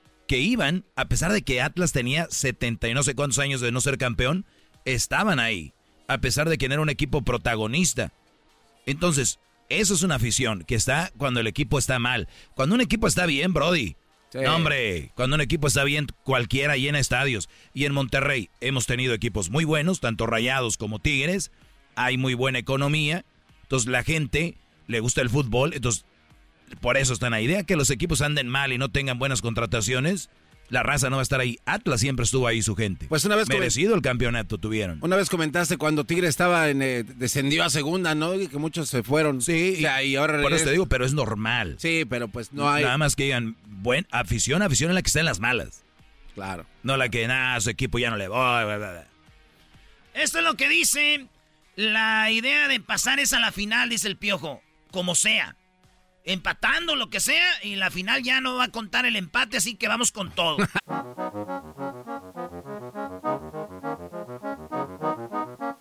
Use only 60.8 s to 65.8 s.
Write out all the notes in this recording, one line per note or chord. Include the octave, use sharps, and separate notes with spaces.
D#3 F#3 A#3 C#4
B2
F#3 B3 D#4
G#2
F#3 C#4
D#2
C#3 F#3 C#4
B2
A#3 C#4
F#2
F3 B3
F2
C#3 G#3
B2
G#3 C#4
F#2
C#3 G#3 B3 D#4
D#2
D#3 G#3
F#2
D#3 A#3 C#4
F2
F3 G#3
B2
G#3 C#4
D#2
C#3 F#3 B3 D#4
F#2
D#3 F#3 B3 D#4
A#2
G#3 B3 D#4
B2
A#3 C#4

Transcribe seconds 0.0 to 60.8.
Que iban, a pesar de que Atlas tenía 70 y no sé cuántos años de no ser campeón, estaban ahí, a pesar de que no era un equipo protagonista. Entonces, eso es una afición que está cuando el equipo está mal. Cuando un equipo está bien, Brody, No, hombre, cuando un equipo está bien, cualquiera llena estadios. Y en Monterrey hemos tenido equipos muy buenos, tanto Rayados como Tigres. Hay muy buena economía. Entonces la gente le gusta el fútbol. Entonces, por eso están ahí. Idea que los equipos anden mal y no tengan buenas contrataciones. La raza no va a estar ahí. Atlas siempre estuvo ahí su gente. Pues una vez merecido el campeonato tuvieron. Una vez comentaste cuando Tigre estaba en eh, descendió a segunda, ¿no? Y que muchos se fueron. Sí, O sea, y ahora por eso te digo, pero es normal. Sí, pero pues no hay. Nada más que digan, buen afición, afición es la que está en las malas. Claro. No la que, nada, su equipo ya no le voy. bla, bla, bla. Esto es lo que dice. La idea de pasar es a la final, dice el piojo. Como sea. Empatando lo que sea. Y la final ya no va a contar el empate, así que vamos con todo.